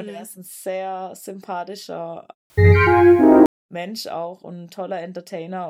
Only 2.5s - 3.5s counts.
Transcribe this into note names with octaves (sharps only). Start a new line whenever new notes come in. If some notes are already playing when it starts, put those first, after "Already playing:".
A1 F#2 G#4 A#6 C7
C6 F6 G6 B6 C#7 D7
F4 G#5
C4 D#4 E4 F#4 G4 A#4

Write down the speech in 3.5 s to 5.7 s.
Mensch auch und ein toller Entertainer.